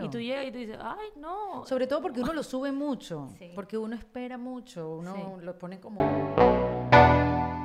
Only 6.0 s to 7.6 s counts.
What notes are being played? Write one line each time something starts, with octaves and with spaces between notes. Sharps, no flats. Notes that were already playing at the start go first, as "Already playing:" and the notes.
Already playing: G1 G2 D3 A3 C#4
B1 B2
E2 B2 B3 D4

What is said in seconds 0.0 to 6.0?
Y, tú llegas y tú dices, ay, no. Sobre todo porque uno lo sube mucho, porque uno espera mucho, uno lo pone como